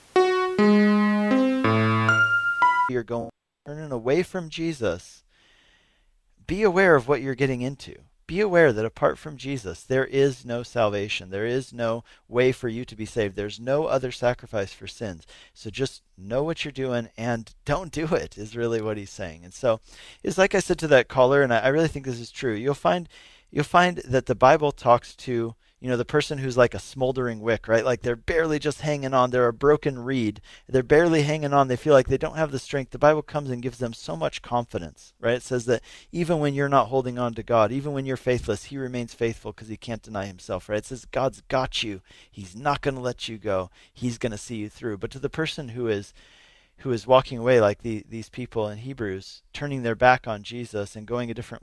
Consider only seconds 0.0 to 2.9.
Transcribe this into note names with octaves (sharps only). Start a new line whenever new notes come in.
F#4
G#3
C4
A2
F6
B5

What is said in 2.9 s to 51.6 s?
you're going, turning away from Jesus, be aware of what you're getting into be aware that apart from Jesus, there is no salvation. There is no way for you to be saved. There's no other sacrifice for sins. So just know what you're doing and don't do it, is really what he's saying. And so it's like I said to that caller, and I, really think this is true. You'll find you'll find that the Bible talks to you know the person who's like a smoldering wick right? Like they're barely just hanging on. They're a broken reed. They're barely hanging on. They feel like they don't have the strength. The bible comes and gives them so much confidence right? It says that even when you're not holding on to god even when you're faithless he remains faithful because he can't deny himself right? It says god's got you. He's not going to let you go. He's going to see you through. But to the person who is who is walking away like the, these people in Hebrews, turning their back on Jesus and going a different